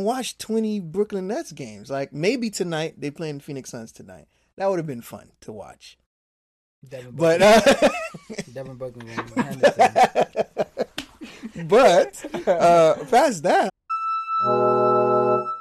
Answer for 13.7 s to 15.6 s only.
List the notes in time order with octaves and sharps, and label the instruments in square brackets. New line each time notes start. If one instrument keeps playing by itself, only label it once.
[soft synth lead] E6
[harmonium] B2 G#3